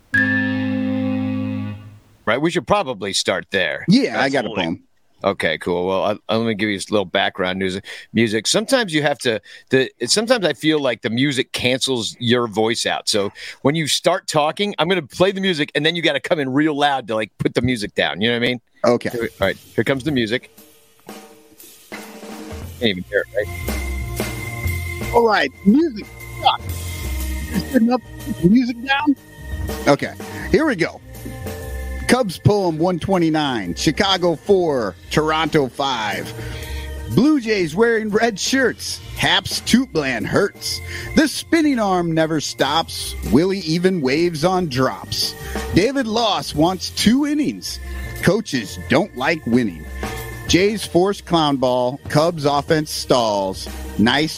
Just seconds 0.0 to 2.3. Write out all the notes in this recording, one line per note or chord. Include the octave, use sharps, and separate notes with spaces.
G#2 C4 G#6 A6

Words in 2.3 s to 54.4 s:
right? We should probably start there. Yeah, I got a poem. Okay, cool. Well, I, I'm going to give you a little background news, music. Sometimes you have to. The sometimes I feel like the music cancels your voice out. So when you start talking, I'm going to play the music, and then you got to come in real loud to like put the music down. You know what I mean? Okay. All right, here comes the music. Can't even hear it, right? All right, music. Just enough music down. Okay, here we go. Cubs poem 129, Chicago 4, Toronto 5. Blue Jays wearing red shirts. Happ's TOOTBLAN hurts. The spinning arm never stops. Willie even waves on drops. David Loss wants two innings. Coaches don't like winning. Jays force clown ball. Cubs offense stalls. Nice